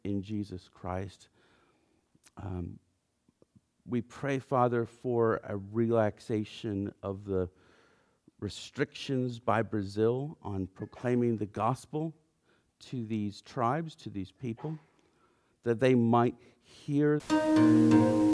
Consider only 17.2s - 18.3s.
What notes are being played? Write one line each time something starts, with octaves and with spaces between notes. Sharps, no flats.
D#4
A#2
G#2